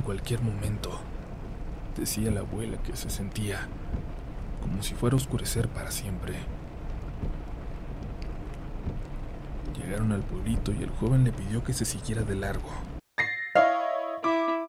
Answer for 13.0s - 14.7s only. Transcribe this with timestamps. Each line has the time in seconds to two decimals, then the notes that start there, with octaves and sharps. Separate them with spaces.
13.18 A6 A#6 C7
13.55 E4 C#5 D#5 F5
14.24 E4 D6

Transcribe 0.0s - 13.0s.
cualquier momento. Decía la abuela que se sentía como si fuera a oscurecer para siempre. Llegaron al pueblito y el joven le pidió que se siguiera de largo